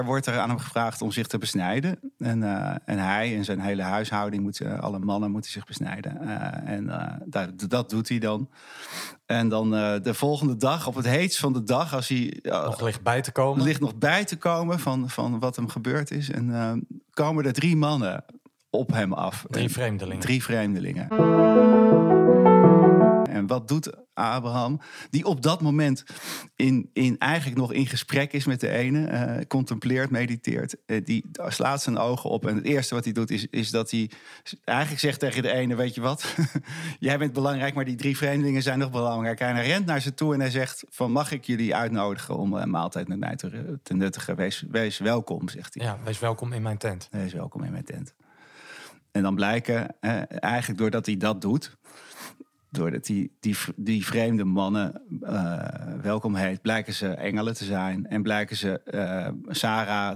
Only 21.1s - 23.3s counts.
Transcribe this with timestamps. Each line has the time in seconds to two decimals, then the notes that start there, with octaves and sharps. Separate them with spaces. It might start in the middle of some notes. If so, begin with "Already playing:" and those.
Already playing: A3
21.19 E3
21.36 E4
21.55 B3
21.73 A4
21.92 E3
22.10 F#4
22.27 F#3 B3
22.45 A4
22.64 E3
22.82 F#4
23.00 A3